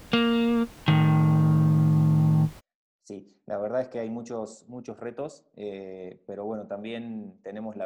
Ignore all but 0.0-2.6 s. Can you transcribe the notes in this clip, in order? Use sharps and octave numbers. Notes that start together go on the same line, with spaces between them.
A#3
A2 D#3